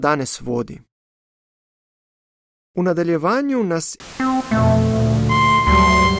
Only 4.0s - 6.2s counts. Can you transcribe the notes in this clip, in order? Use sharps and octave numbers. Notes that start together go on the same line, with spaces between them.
C4
F2 B2 A3
D2 A#2 F3
C6
D2 G2 F#3 G3 C6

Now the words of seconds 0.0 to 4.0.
danes vodi. V nadaljevanju nas